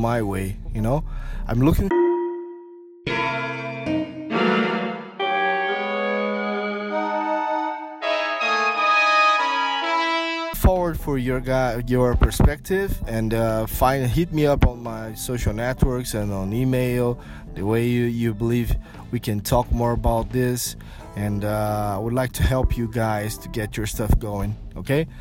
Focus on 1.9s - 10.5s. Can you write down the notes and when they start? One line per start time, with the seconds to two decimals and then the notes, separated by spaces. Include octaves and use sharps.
1.91 F4
3.07 C3 A3 E4 A#4
3.86 D#4
4.31 E3 F#3 G3 A3 A#3 F5
5.20 F#3 G4 C#5
5.68 G#3 B3
6.91 D#4 F#5 A5
8.02 D#4 E4 G#4 C#5 D#5 E5
8.41 A3 A#3 F5 G#5 D#6
8.75 D#4 E4 D#5 G#5 D#6
9.39 C#4 A#4 G#5 B5
9.82 E4